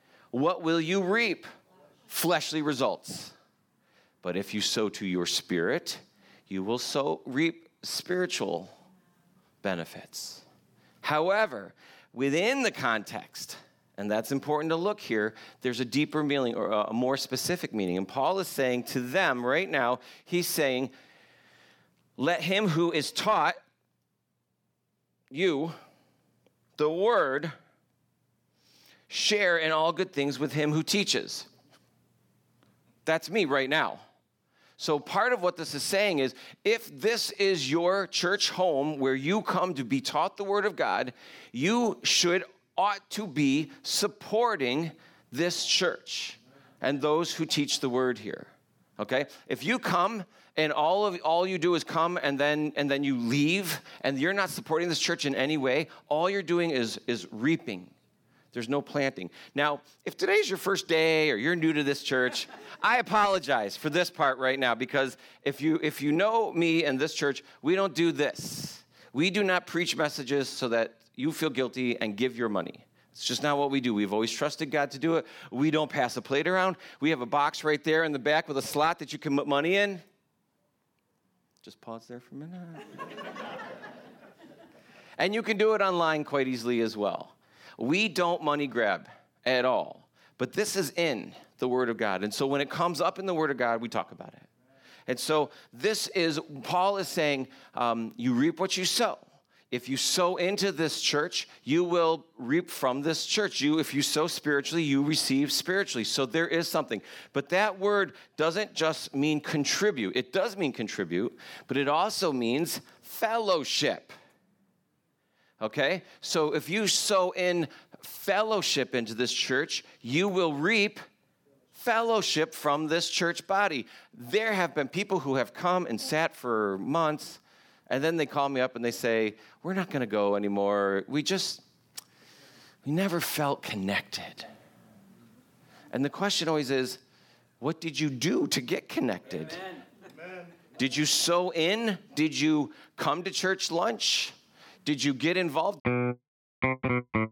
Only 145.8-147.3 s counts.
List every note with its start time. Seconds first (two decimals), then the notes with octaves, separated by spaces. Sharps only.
145.86 B2
146.64 C3
146.85 C3
146.90 B2
147.15 A2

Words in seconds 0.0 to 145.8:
what will you reap? Fleshly results. But if you sow to your spirit, you will sow reap spiritual benefits. However, within the context, and that's important to look here. There's a deeper meaning or a more specific meaning. And Paul is saying to them right now, he's saying, let him who is taught you the word share in all good things with him who teaches. That's me right now. So, part of what this is saying is if this is your church home where you come to be taught the Word of God, you should ought to be supporting this church and those who teach the word here. Okay? If you come and all of all you do is come and then and then you leave and you're not supporting this church in any way, all you're doing is is reaping. There's no planting. Now, if today's your first day or you're new to this church, I apologize for this part right now because if you if you know me and this church, we don't do this. We do not preach messages so that you feel guilty and give your money. It's just not what we do. We've always trusted God to do it. We don't pass a plate around. We have a box right there in the back with a slot that you can put money in. Just pause there for a minute. and you can do it online quite easily as well. We don't money grab at all. But this is in the Word of God. And so when it comes up in the Word of God, we talk about it. And so this is, Paul is saying, um, you reap what you sow. If you sow into this church, you will reap from this church. You, if you sow spiritually, you receive spiritually. So there is something. But that word doesn't just mean contribute. It does mean contribute, but it also means fellowship. Okay? So if you sow in fellowship into this church, you will reap fellowship from this church body. There have been people who have come and sat for months and then they call me up and they say, We're not going to go anymore. We just, we never felt connected. And the question always is, What did you do to get connected? Amen. Did you sow in? Did you come to church lunch? Did you get involved?